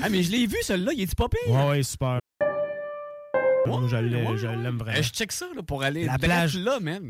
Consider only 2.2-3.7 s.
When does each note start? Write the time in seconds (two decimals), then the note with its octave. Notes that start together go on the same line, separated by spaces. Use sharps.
2.41 D5
3.34 C5